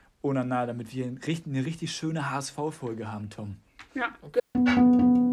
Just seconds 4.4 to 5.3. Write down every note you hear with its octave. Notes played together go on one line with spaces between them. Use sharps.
B3
B3
B3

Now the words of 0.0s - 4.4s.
Onana, damit wir eine richtig schöne HSV-Folge haben, Tom. Ja, okay.